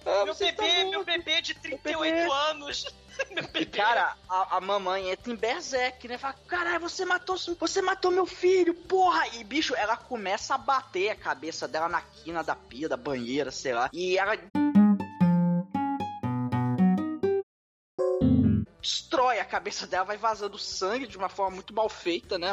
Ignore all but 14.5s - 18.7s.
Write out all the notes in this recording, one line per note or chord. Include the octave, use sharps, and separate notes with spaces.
D4
G#3
A5
F3
C#4
G#5
B2
B2
F#3
D#4
G4
F#4 C5 C#5
F2 A2 C#3 A3 B3 C4
F2 A2 D#3 G3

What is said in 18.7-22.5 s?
destrói a cabeça dela, vai vazando sangue de uma forma muito mal feita, né?